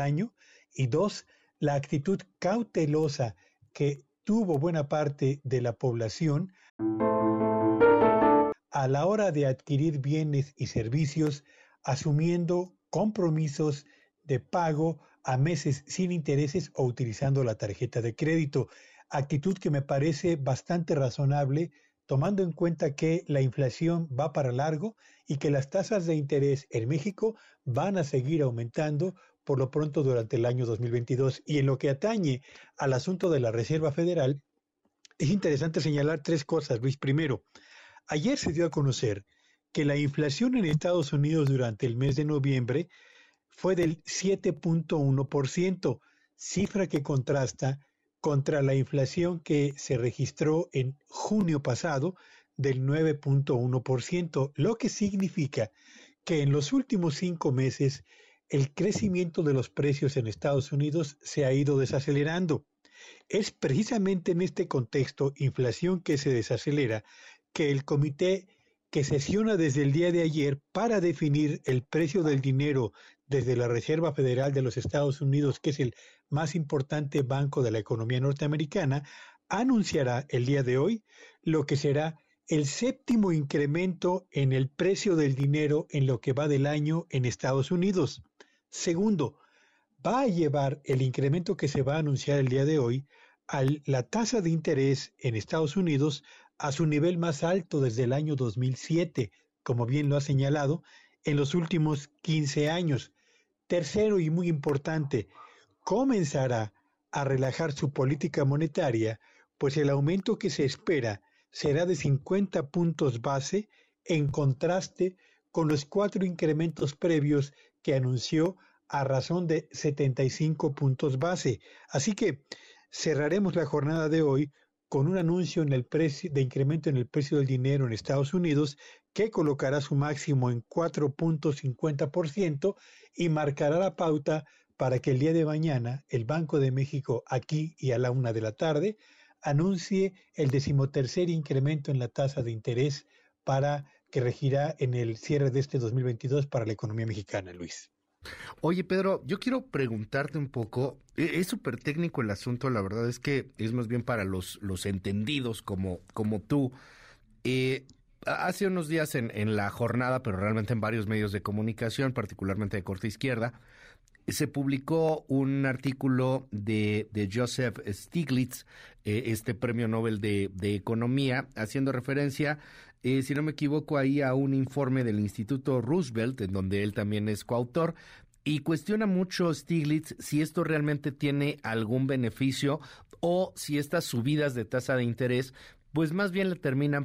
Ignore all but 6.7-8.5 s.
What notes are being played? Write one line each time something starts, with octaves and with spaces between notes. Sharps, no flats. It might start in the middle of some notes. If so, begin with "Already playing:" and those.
A2
A3 C5
A2
A3
A2
D4 A#4
A3 A4
D4 A4